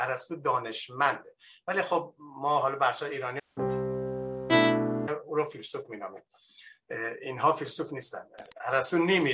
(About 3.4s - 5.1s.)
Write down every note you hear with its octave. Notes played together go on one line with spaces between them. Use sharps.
C2 C3 G3 C4 G4
B2 A3 D4 E4